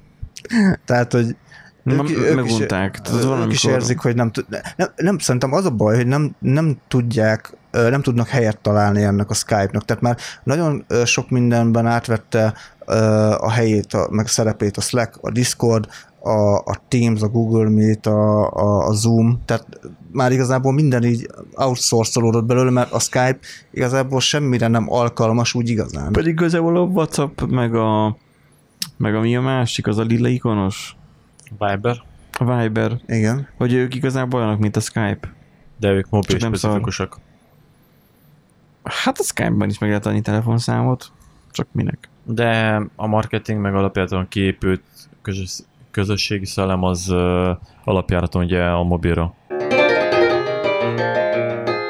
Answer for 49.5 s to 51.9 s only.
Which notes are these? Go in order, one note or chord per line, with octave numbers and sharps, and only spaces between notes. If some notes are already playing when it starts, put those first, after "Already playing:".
Already playing: D2
D3
C4
F3 D4
A#4
G#3
G#4
F2 G#4
A#4
C3 G#4
D#3
G3
A#2
F3
G#3
A#2
G#2
F3 G#4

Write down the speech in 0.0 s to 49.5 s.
Tehát, hogy Ma- megunták. Tehát ők is valamikor- érzik, hogy nem, tud- nem, nem, szerintem az a baj, hogy nem, nem tudják, nem tudnak helyet találni ennek a Skype-nak. Tehát már nagyon sok mindenben átvette a helyét, a, meg a szerepét a Slack, a Discord, a, a Teams, a Google Meet, a, a, a Zoom, tehát már igazából minden így outsourcolódott belőle, mert a Skype igazából semmire nem alkalmas úgy igazán. Pedig igazából a WhatsApp, meg a, meg a mi a másik, az a lila ikonos, Viber, a Viber, Igen. hogy ők igazából olyanok, mint a Skype. de ők mobil nem specifikusak. Hát a Skype-ban is meg lehet adni telefonszámot, csak minek. De a marketing meg alapjáraton kiépült közös, közösségi szellem az uh, alapjáraton ugye a mobilra